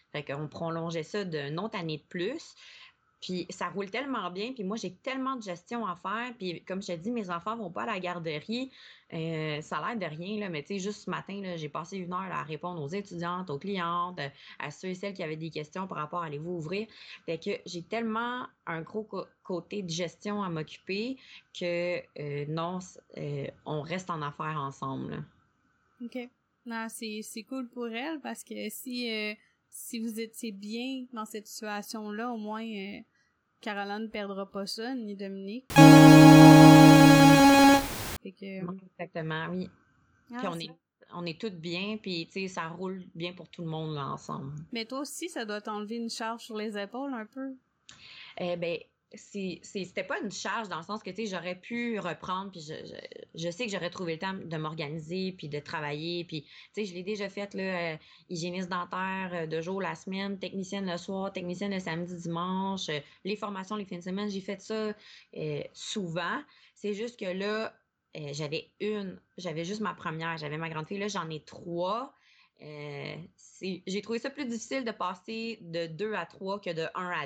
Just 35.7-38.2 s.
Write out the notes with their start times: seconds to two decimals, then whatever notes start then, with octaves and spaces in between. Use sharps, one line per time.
35.76 D#3 C#4 G#5